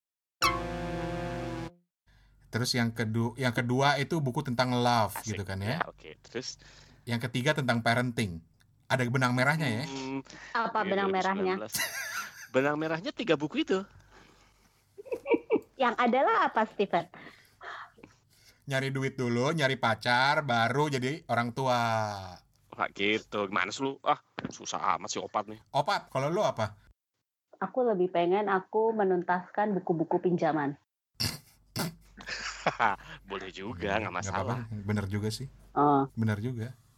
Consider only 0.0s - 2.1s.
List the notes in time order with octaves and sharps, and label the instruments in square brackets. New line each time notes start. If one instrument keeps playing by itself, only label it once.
[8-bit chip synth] A1 B2 E3 [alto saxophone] F3 [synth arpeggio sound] C6 C#6 E6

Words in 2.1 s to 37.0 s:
Terus yang kedua yang kedua itu buku tentang love Asik. gitu kan ya. oke. Terus Yang ketiga tentang parenting. Ada benang merahnya ya. hmm, Apa iya, benang 2019. merahnya? benang merahnya tiga buku itu. Yang adalah apa, Steven? Nyari duit dulu, nyari pacar, baru jadi orang tua. Nggak gitu. Gimana sih lu? Ah, susah amat sih opat nih. Opat, kalau lu apa? Aku lebih pengen aku menuntaskan buku-buku pinjaman. Boleh juga, nggak masalah. apa-apa. Bener juga sih. Oh, Bener juga.